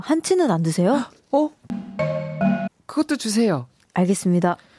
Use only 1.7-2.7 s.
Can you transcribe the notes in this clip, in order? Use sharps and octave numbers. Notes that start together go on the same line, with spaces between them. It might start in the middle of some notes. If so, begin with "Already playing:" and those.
Already playing: G3 A#3
D#3 D#5
G3 A#3